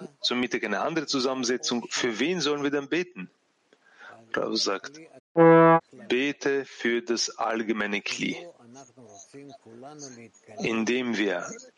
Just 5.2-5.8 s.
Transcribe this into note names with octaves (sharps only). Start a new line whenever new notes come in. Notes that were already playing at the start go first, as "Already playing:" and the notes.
E3